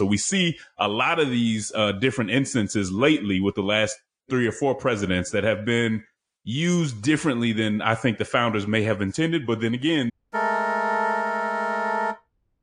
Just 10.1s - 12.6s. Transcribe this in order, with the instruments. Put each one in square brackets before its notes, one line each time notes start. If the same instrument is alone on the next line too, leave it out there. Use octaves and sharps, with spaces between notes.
[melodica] G#3 A3 A4 A#4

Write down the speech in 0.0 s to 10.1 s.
we see a lot of these uh, different instances lately with the last three or four presidents that have been used differently than I think the founders may have intended. But then again,